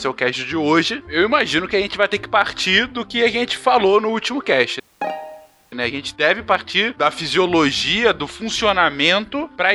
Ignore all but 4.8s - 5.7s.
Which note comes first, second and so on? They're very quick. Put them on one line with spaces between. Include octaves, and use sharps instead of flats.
G#5 D#5 G5 A#5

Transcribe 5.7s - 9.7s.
né? A gente deve partir da fisiologia, do funcionamento, para